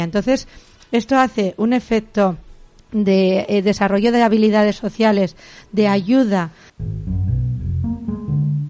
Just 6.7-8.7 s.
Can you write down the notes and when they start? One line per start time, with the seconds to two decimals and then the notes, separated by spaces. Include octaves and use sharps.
6.80 G#1
7.07 F#2
7.28 B1
7.60 F1
7.84 A#3
8.08 G#3
8.28 D3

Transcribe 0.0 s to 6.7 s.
Entonces esto hace un efecto de eh, desarrollo de habilidades sociales, de ayuda,